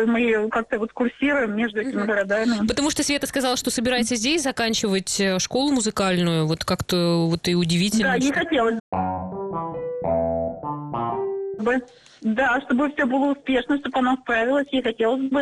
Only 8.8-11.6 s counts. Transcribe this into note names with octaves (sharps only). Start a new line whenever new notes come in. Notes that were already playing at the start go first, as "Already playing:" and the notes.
F#2
G3
E3
B4
E2
D3
A#2
G4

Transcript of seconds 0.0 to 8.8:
и мы как-то вот курсируем между этими городами. Потому что Света сказала, что собирается здесь заканчивать э, школу музыкальную, вот как-то вот и удивительно. Да, что- хотелось